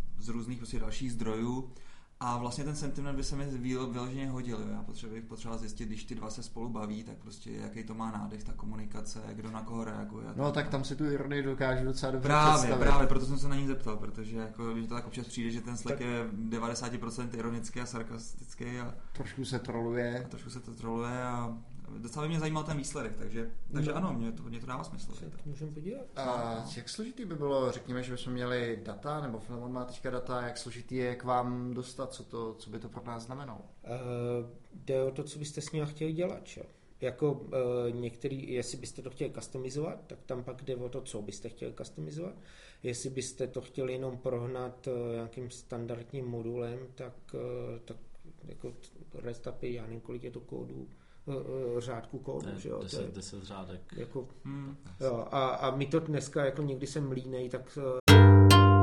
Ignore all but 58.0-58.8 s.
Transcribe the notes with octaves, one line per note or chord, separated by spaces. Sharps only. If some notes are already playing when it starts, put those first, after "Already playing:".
G2 A#4
F4